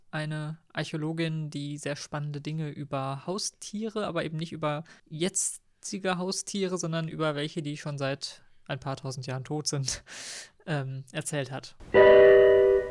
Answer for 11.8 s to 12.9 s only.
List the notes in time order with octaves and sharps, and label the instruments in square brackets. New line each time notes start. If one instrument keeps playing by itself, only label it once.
[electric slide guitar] G4 B4 D5 D#5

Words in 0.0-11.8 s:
eine Archäologin, die sehr spannende Dinge über Haustiere, aber eben nicht über jetzige Haustiere, sondern über welche, die schon seit ein paar tausend Jahren tot sind, ähm, erzählt hat.